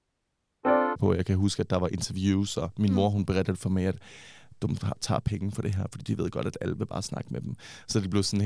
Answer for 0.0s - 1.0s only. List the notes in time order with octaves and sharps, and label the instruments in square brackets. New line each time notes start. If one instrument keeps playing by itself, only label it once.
[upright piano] C4 D5 [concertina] D4 F4 A4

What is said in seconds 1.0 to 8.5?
på. Jeg kan huske, at der var interviews, og min Mm. mor, hun berettede for mig, at de har- tager penge for det her, fordi de ved godt, at alle vil bare snakke med dem. Så det blev sådan